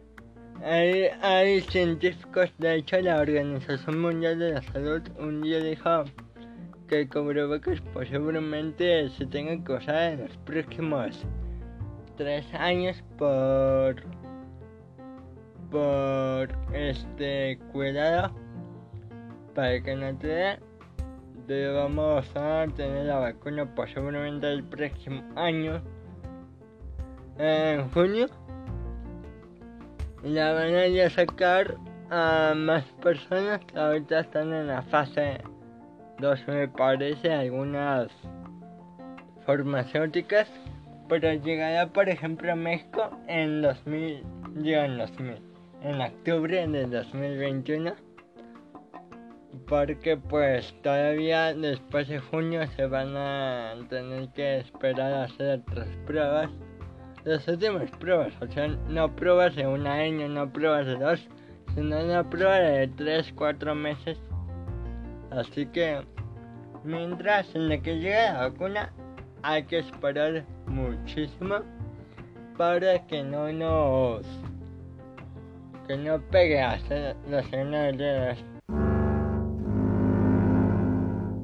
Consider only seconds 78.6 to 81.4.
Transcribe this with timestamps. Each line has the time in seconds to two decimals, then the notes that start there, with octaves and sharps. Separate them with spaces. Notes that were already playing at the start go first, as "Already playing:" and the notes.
78.70 D2 G2
79.61 G#1 F2